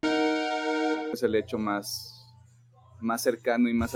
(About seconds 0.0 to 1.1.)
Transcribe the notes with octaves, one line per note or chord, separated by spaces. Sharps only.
D#4 A#4 F#5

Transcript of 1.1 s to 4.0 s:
es el hecho más más cercano y más